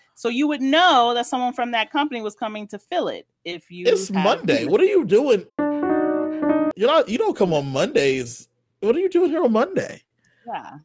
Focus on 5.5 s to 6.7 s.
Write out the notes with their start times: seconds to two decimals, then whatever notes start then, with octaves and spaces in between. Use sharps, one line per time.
5.59 D4
5.83 F#4
5.89 D#4
6.42 D4
6.49 D#4